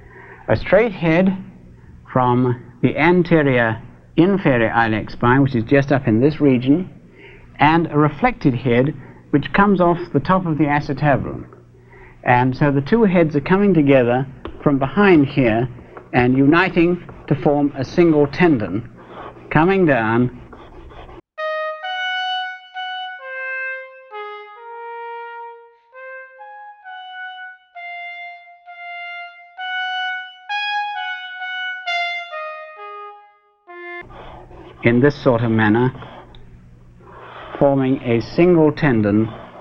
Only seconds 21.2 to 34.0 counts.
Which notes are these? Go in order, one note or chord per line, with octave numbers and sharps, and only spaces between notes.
D#5
F#5
F#5
C5
G#4
A#4
C5
G#5
F#5
F5
F5
F#5
G#5
F#5
F#5
F5
D#5
G#4
F4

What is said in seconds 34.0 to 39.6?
in this sort of manner, forming a single tendon